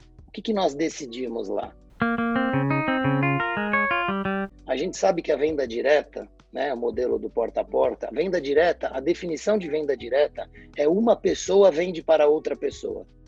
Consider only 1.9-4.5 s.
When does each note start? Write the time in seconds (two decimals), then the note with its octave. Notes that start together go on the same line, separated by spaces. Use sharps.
2.02 A#3
2.18 A#3
2.36 C4
2.53 C#3
2.71 D#4
2.88 C4
3.04 C#3
3.23 F4
3.40 A#4
3.57 G#3
3.73 C#5
3.91 F4
4.08 G3
4.25 G3